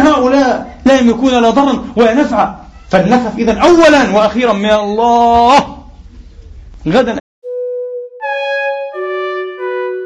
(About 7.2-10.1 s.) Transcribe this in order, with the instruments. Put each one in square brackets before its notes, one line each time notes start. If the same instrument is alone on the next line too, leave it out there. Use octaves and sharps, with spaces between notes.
[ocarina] B4
[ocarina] C#5 [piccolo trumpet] G#5
[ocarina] F#4 [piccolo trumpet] D5
[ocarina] F#4 [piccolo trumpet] B4